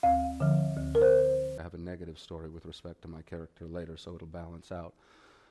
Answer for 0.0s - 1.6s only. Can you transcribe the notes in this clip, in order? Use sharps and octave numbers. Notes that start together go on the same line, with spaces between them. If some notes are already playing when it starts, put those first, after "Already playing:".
D2 F5
D3 F3
D2
A#4
C5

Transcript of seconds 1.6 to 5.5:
I have a negative story with respect to my character later, so it'll balance out.